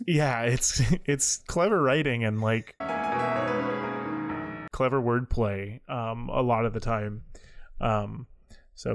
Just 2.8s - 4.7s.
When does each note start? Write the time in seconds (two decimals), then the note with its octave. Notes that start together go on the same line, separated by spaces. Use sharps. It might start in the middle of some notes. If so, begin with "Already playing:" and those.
Already playing: E2 G#2 C#4 E5 F#5
2.89 A#3 G#5
3.04 G#5
3.12 B2
3.19 E5
3.35 G#2 C#5
3.48 B4
3.59 C#4 B4
3.71 G#4
3.83 A#3 A#4
4.05 D#3
4.29 A#1